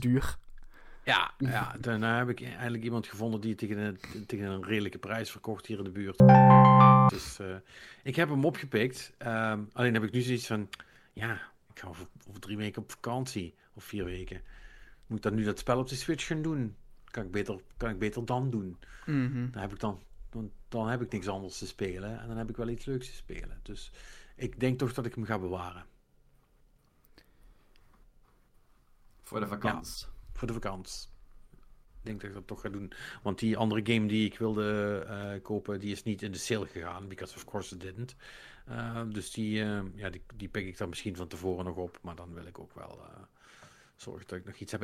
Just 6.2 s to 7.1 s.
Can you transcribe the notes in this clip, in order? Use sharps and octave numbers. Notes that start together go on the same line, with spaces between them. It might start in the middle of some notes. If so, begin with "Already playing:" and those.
Already playing: C3 G3 C5
G5
A5
C6
C6
D6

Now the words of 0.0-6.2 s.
duur. Ja, ja, daarna heb ik eigenlijk iemand gevonden die het tegen een, tegen een redelijke prijs verkocht hier in de buurt.